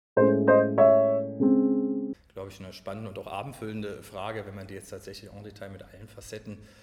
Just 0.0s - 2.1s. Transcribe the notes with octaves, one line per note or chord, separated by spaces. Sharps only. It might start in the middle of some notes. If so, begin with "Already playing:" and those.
A2 G#3 C#4 C5
C5 D#5
C#5 E5
C#3 G#3 C4